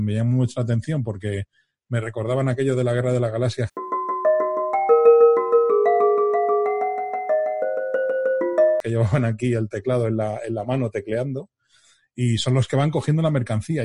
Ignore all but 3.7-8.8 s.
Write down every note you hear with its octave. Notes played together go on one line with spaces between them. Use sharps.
F#4
F#4
F#4
D#5
F#4
F#4
G5
A#4
A#4
A#4
F#4
A#4
G#4
F5
G#4
G#4
F5
G#4
F#5
F#5
F#5
F#5
D#5
F#5
C5
C5
C5
C5
C5
F4
D#5